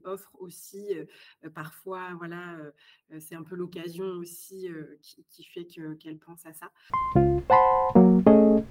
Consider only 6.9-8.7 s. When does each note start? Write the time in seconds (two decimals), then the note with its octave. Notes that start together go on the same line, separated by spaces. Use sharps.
6.94 C6
7.15 C#2 F4
7.50 C5 F#5 A5 B5 C6
7.95 F#3 A#3
8.26 A3 C#4 G#4 A4 D#5